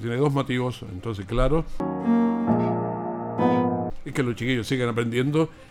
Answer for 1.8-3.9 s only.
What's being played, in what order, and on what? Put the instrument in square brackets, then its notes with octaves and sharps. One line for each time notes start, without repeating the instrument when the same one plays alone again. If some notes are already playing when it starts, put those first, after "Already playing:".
Already playing: [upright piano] D#2 D#3 F#3 C#4
[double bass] A#3
[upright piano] A#1 A#2 F3 G#3
[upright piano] G#2 F3 A#3 [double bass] B3